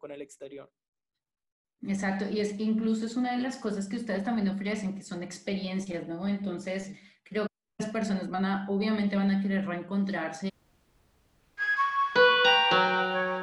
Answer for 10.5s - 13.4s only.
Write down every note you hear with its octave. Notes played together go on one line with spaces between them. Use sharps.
G#6
C#6
B4
G5 A#5
F#3
C#5